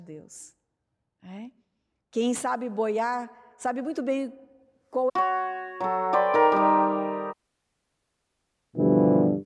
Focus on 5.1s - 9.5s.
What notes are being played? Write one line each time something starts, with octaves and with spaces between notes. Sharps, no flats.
F#4 C#5
F#3 A4
B4 C5 D5 G5
D#3 A#4
G3 D#4
G2 B2 D3 E3 F3 G3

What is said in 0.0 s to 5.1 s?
Deus. É? Quem sabe boiar sabe muito bem qual